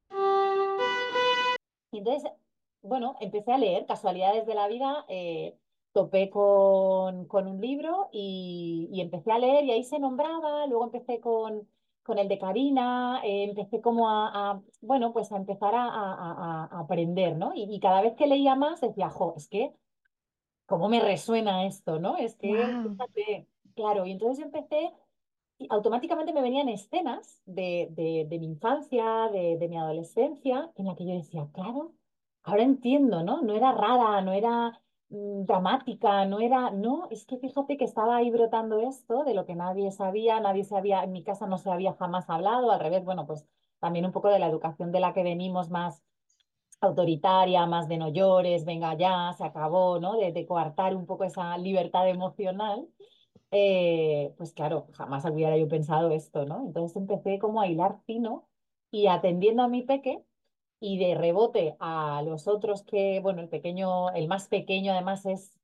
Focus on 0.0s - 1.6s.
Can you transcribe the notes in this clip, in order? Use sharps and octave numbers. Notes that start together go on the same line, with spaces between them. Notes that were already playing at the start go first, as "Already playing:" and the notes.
G4
B4
B4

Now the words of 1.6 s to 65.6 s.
Y entonces, bueno, empecé a leer, casualidades de la vida, eh, topé con, con un libro y, y empecé a leer y ahí se nombraba, luego empecé con, con el de Karina, eh, empecé como a, bueno, pues a empezar a- a aprender, ¿no? Y, y cada vez que leía más decía, jo, es que, ¿cómo me resuena esto, ¿no? Es que, ¡Wow! fíjate, claro, y entonces yo empecé y automáticamente me venían escenas de, de, de mi infancia, de, de mi adolescencia, en la que yo decía, claro, ahora entiendo, ¿no? No era rara, no era mm, dramática, no era, no, es que fíjate que estaba ahí brotando esto de lo que nadie sabía, nadie sabía, en mi casa no se había jamás hablado, al revés, bueno, pues también un poco de la educación de la que venimos más autoritaria, más de no llores, venga ya, se acabó, ¿no? De, de coartar un poco esa libertad emocional eh, pues claro, jamás hubiera yo pensado esto, ¿no? Entonces empecé como a hilar fino y atendiendo a mi peque y de rebote a los otros que, bueno, el pequeño, el más pequeño además es